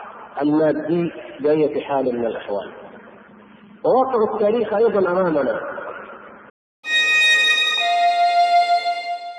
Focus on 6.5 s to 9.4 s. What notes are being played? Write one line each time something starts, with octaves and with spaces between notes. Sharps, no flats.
D#6 A#6
F5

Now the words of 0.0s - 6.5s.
المادي بأية حال من الأحوال. وواقع التاريخ أيضا أمامنا.